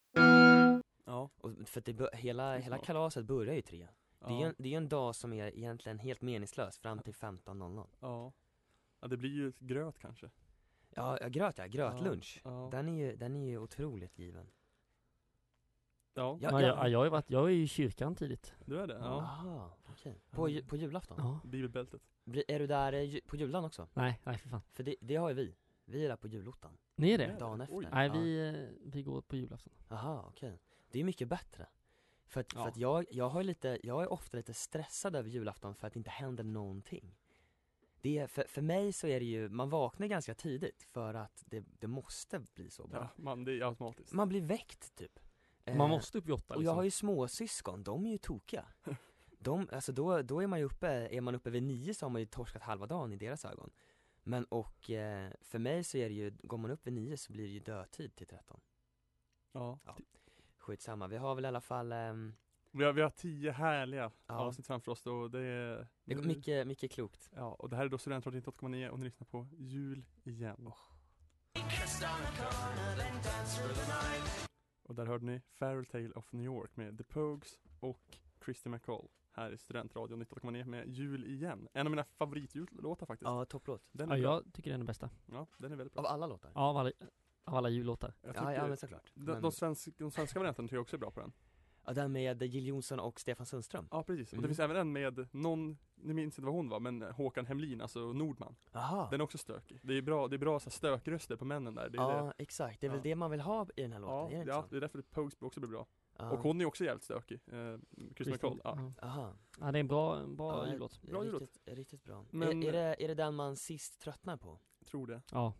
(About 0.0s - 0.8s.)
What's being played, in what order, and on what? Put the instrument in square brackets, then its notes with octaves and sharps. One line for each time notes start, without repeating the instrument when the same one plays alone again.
[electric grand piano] E3 [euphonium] B3 [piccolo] F6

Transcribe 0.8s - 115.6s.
Ja, Och för att det, bör- hela, hela kalaset börjar ju tre. Det är ju ja, en, det är ju en dag som är egentligen helt meningslös fram till 15.00 ja. Ja, det blir ju gröt kanske. Ja, ja, gröt ja, grötlunch. Ja, Den är ju, den är ju otroligt given ja. Ja, Ja, ja. jag, jag har ju varit, jag är i kyrkan tidigt. du är det? Ja. Jaha, okej. På, ju- på julafton? Ja. Bibelbältet. Blir- Är du där eh, ju- på julen också? Nej, nej för fan. För det, det har ju vi, vi är där på julottan, Ni är det? dagen Oj. efter Nej, vi, eh, vi går på julafton. Jaha, okej Det är mycket bättre För att, Ja. för att jag, jag har lite, jag är ofta lite stressad över julafton för att det inte händer någonting det är, för, för mig så är det ju, man vaknar ganska tidigt för att det, det måste bli så bra Ja, man, det är automatiskt. Man blir väckt typ Eh, Man måste upp vid åtta Och jag liksom. har ju småsyskon, de är ju tokiga De, alltså då, då är man ju uppe, är man uppe vid nio så har man ju torskat halva dagen i deras ögon Men och eh, för mig så är det ju, går man upp vid nio så blir det ju dödtid till 13 Ja. Skitsamma, vi har väl i alla fall, ehm, Vi har, vi har tio härliga Ja. avsnitt framför oss då, det är det går mycket, mycket klokt Ja, och det här är då Studentradion 98,9 och ni lyssnar på Jul igen. Och där hörde ni Fairytale of New York med The Pogues och Christy McCall här i Studentradion 98,9 med Jul igen. En av mina favoritjullåtar faktiskt. Ja, topplåt Den är Ja, bra. jag tycker den är den bästa. Ja, den är väldigt bra. Av alla låtar? Ja, av alla, av alla jullåtar. Ja, ja men såklart de, men, de, svensk, de svenska varianterna tycker jag också är bra på den. Ja, den med Jill Johnson och Stefan Sundström Ja, precis. Och det Mm. finns även en med någon, nu minns inte vad hon var, men Håkan Hemlin, alltså Nordman. Jaha Den är också stökig. Det är bra, det är bra så här, stökröster på männen där. Det är Ja, det. exakt, det är väl Ja. det man vill ha i den här låten, Ja, är det ja, det är därför Pogues också blir bra. Ja. Och hon är också jävligt stökig, eh, Christy McCall. Ja. Jaha ja, det är en bra, en bra Ja, jullåt. Bra jullåt. riktigt, riktigt bra Men- är, är, det, är det den man sist tröttnar på? Tror det, Ja.